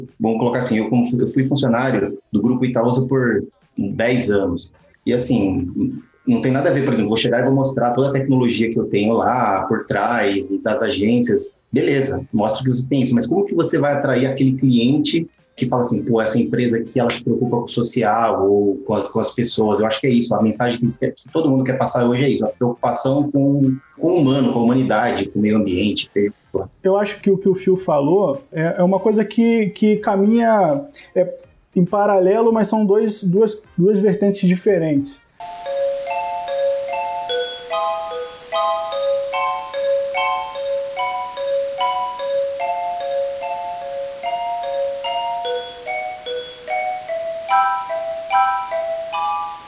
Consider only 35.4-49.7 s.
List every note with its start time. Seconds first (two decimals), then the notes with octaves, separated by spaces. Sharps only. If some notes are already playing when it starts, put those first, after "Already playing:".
Already playing: F5 A5
35.66 C#5
36.07 F5 A5
36.48 C#5
36.88 F5 A5
37.29 B4
37.70 E5 G#5 C6 D#6
38.11 B4
38.52 E5 G#5 C6 D#6
38.92 C#5
39.33 F#5 A5 C6
39.74 C#5
40.14 F#5 A5 C6
40.55 C#5
40.97 F#5 B5
41.37 C#5
41.78 F#5 B5
42.19 C#5
42.60 F5 A5
43.00 C#5
43.41 F5 A5
43.82 C#5
44.23 F5 A#5
44.63 C#5
45.04 F5 A#5
45.45 B4
45.86 D#5 F#5
46.26 B4
46.68 D#5 F#5
47.09 E5
47.49 G5 B5 E6 G6
47.89 E5
48.30 G5 B5 E6 G6
48.71 E5
49.13 G#5 B5 D6